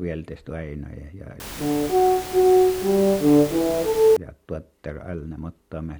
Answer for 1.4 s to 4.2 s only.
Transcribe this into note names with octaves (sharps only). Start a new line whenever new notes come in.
D3
F#4
F#4
G3
D3
E3
A4